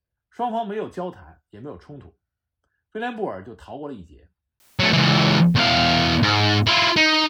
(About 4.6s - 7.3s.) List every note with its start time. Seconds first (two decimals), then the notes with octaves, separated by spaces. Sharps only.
4.80 F#3 A3
4.93 C#2 E3
5.56 E2 F5
6.23 G#2
6.67 E4 F4
6.96 D#4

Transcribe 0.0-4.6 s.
双方没有交谈，也没有冲突，威廉·布尔就逃过了一劫。